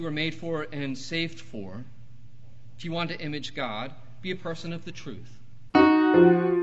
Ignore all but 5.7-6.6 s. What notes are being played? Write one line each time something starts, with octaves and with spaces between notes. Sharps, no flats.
D#4 F#4
F3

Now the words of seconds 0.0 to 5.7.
you were made for and saved for, if you want to image God, be a person of the truth.